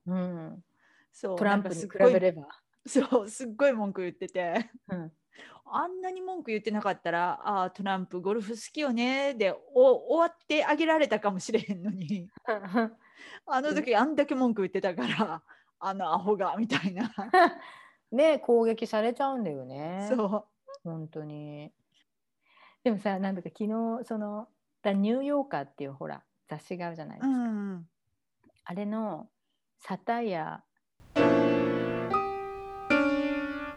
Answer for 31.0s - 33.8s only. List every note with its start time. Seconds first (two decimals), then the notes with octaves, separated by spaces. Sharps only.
31.16 B2 F3 A#3 C#4 D4 E4
32.10 G4 D#6
32.90 C#4 D4 D5 F6 D7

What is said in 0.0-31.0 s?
うん。そうトランプに比べれば。そうすっごい文句言ってて。うん。あんなに文句言ってなかったらああトランプゴルフ好きよねでお終わってあげられたかもしれへんのに。あの時あんだけ文句言ってたからあのアホがみたいな。ね攻撃されちゃうんだよね。そう。本当に。でもさなんだか昨日その「The New Yorker」っていうほら雑誌があるじゃないですうか。ん。あれの「サタイヤ